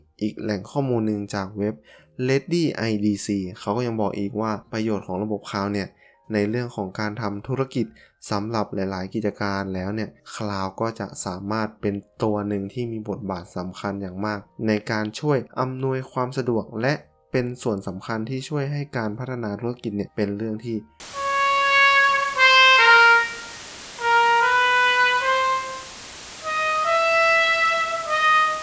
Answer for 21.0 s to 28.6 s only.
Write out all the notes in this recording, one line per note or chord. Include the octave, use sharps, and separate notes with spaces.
C#5
C5
A#4
A#4
B4
C5
D#5
E5
D#5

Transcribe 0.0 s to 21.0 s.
อีกแหล่งข้อมูลหนึ่งจากเว็บ Ready IDC เขาก็ยังบอกอีกว่าประโยชน์ของระบบคลาวด์เนี่ยในเรื่องของการทำธุรกิจสำหรับหลาย ๆ กิจการแล้วเนี่ยคลาวด์ก็จะสามารถเป็นตัวหนึ่งที่มีบทบาทสำคัญอย่างมาก ในการช่วยอำนวยความสะดวกและเป็นส่วนสำคัญที่ช่วยให้การพัฒนาธุรกิจเนี่ยเป็นเรื่องที่